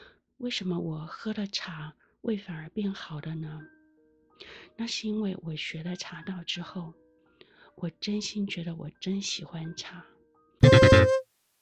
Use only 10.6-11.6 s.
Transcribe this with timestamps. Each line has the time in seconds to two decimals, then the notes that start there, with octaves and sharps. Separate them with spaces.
10.63 B2 D3 C5
10.72 A2 C3
10.82 G2 B2
10.92 F#2 A2